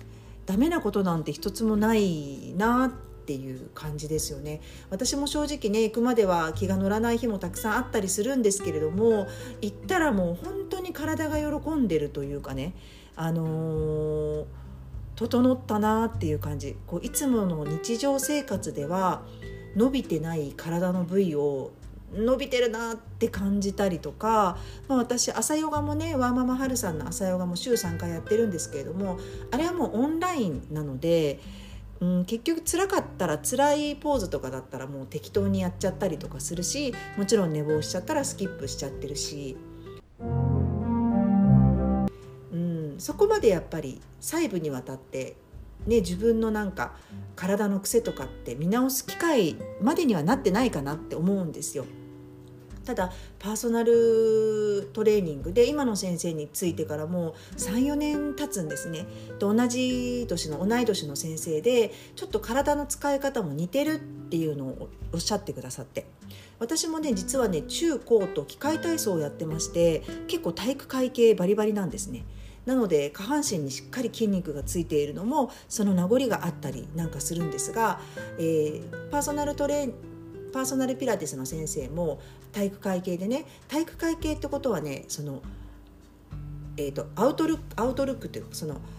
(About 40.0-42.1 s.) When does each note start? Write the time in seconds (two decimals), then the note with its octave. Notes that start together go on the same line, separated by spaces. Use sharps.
40.20 F2 C3 A#3
40.51 G#3
40.81 A#3
41.11 G3
41.42 C2 C3
41.72 G3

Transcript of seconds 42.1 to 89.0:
うん、そこまでやっぱり細部にわたってね、自分のなんか体の癖とかって見直す機会までにはなってないかなって思うんですよ。ただパーソナルトレーニングで今の先生についてからもう34年経つんですね と同じ年の同い年の先生でちょっと体の使い方も似てるっていうのをおっしゃってくださって私もね実はね中高と機械体操をやってまして結構体育会系バリバリなんですね。なので下半身にしっかり筋肉がついているのもその名残があったりなんかするんですが、えー、パーソナルトレーパーソナルピラティスの先生も体育会系でね体育会系ってことはねその、えーと、アウトルックアウトルックっていうその、